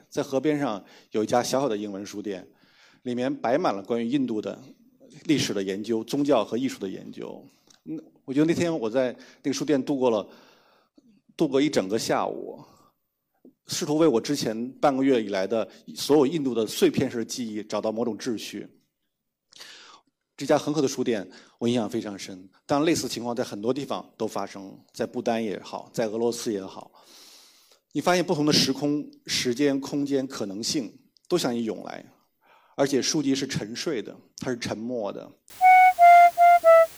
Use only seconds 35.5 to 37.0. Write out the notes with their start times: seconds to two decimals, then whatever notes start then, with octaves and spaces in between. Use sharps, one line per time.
35.62 F#5
35.99 F5
36.38 F5
36.64 E5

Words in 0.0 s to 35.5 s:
在河边上有一家小小的英文书店，里面摆满了关于印度的历史的研究、宗教和艺术的研究。嗯，我觉得那天我在那个书店度过了度过一整个下午，试图为我之前半个月以来的所有印度的碎片式记忆找到某种秩序。这家恒河的书店我印象非常深，当类似情况在很多地方都发生，在不丹也好，在俄罗斯也好，你发现不同的时空、时间、空间可能性都向你涌来，而且书籍是沉睡的，它是沉默的，